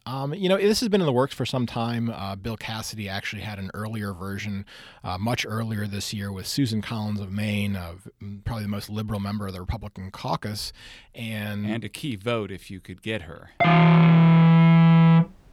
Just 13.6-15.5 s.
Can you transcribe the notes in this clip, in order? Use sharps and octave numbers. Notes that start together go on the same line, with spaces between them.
E3 F5